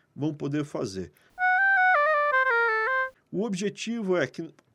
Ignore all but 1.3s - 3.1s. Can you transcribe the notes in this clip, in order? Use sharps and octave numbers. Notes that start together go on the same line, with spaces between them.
F#5
G5
F#5
D5
D#5
D5
C5
C5
A#4
A4
C5